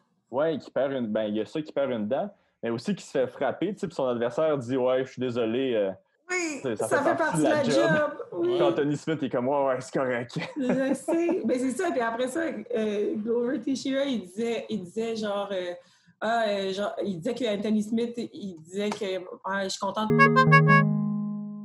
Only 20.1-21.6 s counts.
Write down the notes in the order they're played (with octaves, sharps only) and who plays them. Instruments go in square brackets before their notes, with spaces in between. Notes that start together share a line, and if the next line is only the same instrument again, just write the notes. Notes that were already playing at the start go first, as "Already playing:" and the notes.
Already playing: [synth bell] D#3 A#3 G#4
[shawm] C#5
[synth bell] G#4
[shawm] C5
[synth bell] D#3
[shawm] C#5
[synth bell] G#3 [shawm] C#5